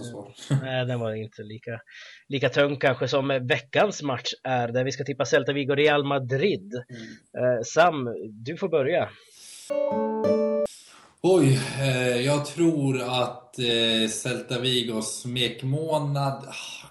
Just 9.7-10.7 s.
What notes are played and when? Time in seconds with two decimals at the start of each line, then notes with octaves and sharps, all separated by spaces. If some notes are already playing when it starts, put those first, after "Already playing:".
Already playing: D4 C#5
9.91 A3
10.24 A3 D5